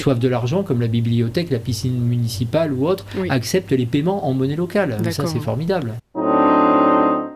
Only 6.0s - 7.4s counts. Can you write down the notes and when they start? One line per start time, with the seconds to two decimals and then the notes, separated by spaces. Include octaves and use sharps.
6.17 A2 F#3 C4 D4 D#4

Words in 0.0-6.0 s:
reçoivent de l'argent, comme la bibliothèque, la piscine municipale ou autre, Oui. acceptent les paiements en monnaie locale. Ça, c'est formidable.